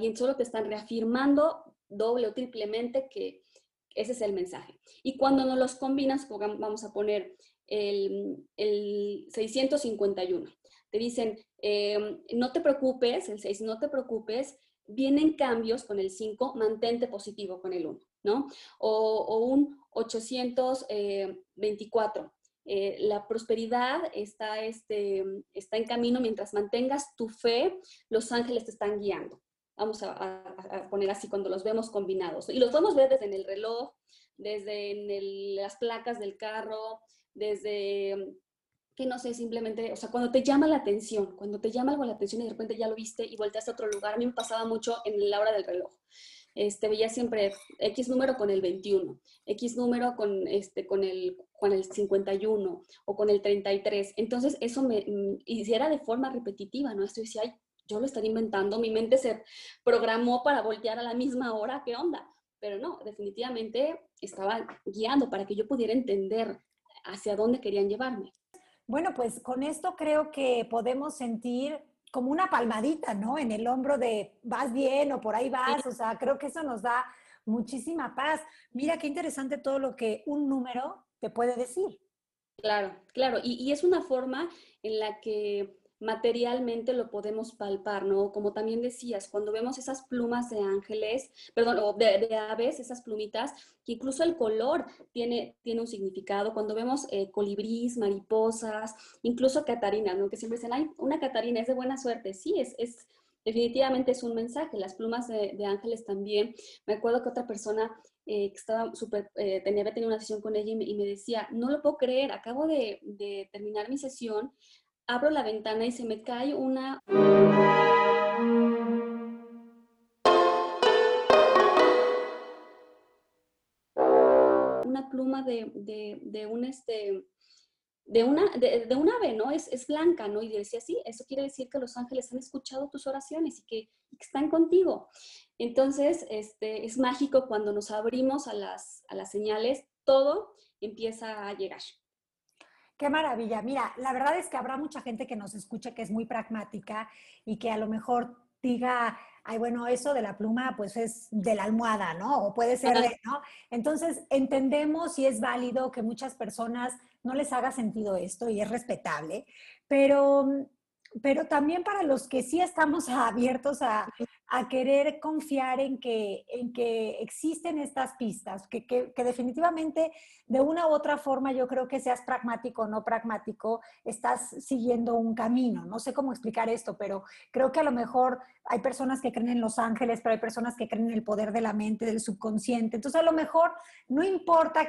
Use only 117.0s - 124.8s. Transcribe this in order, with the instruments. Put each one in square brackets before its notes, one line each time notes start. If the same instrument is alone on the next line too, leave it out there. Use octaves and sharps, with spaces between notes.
[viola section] D#3 G#3 B3 D4 G4 D#5
A#4 D#5 G#5 B5
A#3
[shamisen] F4 A4 C5
A4 B4
C5 D#5
F#4 G#4
D#4 B4
[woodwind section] C2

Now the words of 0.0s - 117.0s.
bien, solo te están reafirmando doble o triplemente que ese es el mensaje. Y cuando no los combinas, vamos a poner el, el 651. Te dicen, eh, no te preocupes, el 6, no te preocupes, vienen cambios con el 5, mantente positivo con el 1, ¿no? O, un 824. Eh, la prosperidad está, este, está en camino mientras mantengas tu fe, los ángeles te están guiando. Vamos a, poner así cuando los vemos combinados. Y los podemos ver desde en el reloj, desde en las placas del carro, desde que no sé, simplemente, o sea, cuando te llama la atención, cuando te llama algo la atención y de repente ya lo viste y volteaste a otro lugar, a mí me pasaba mucho en la hora del reloj. Este, veía siempre X número con el 21, X número con, este, con, el, con el 51 o con el 33. Entonces, eso me, mm, y era de forma repetitiva, ¿no? Esto decía, ay, yo lo inventando, mi mente se programó para voltear a la misma hora, ¿qué onda? Pero no, definitivamente estaba guiando para que yo pudiera entender hacia dónde querían llevarme. Bueno, pues con esto creo que podemos sentir como una palmadita, ¿no? En el hombro de vas bien o por ahí vas, o sea, creo que eso nos da muchísima paz. Mira qué interesante todo lo que un número te puede decir. Claro, claro, y, y es una forma en la que materialmente lo podemos palpar, ¿no? Como también decías, cuando vemos esas plumas de ángeles, perdón, de, aves, esas plumitas, que incluso el color tiene, tiene un significado, cuando vemos eh, colibrís, mariposas, incluso Catarina, ¿no? Que siempre dicen, ay, una Catarina es de buena suerte, sí, es, es definitivamente es un mensaje, las plumas de, ángeles también, me acuerdo que otra persona eh, que estaba súper, eh, tenía, había tenido una sesión con ella y me, decía, no lo puedo creer, acabo de terminar mi sesión abro la ventana y se me cae una,